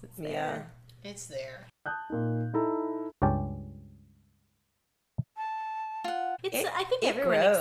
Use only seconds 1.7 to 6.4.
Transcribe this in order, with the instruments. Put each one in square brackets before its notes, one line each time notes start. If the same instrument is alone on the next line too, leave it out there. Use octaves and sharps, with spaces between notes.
[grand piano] A5 D#6 F#6 G6
A#2 D#4
D#4 E4 A4 A#5
[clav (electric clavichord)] C#2 G2 C#4 G4 G5 A5
[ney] A5
[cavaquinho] F4 F#5